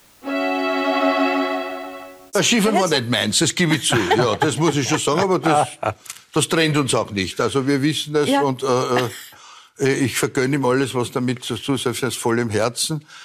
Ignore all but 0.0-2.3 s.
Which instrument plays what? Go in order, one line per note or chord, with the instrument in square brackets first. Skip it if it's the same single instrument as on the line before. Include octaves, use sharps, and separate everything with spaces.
[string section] C#4 F#4 E5